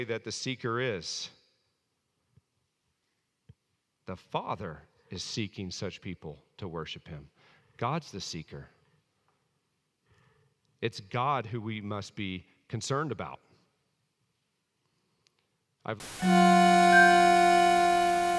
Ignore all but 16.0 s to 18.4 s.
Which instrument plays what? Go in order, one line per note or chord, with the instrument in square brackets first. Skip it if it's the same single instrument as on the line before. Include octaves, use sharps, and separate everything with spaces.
[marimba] F#3 [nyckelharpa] F4 F#5
[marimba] G6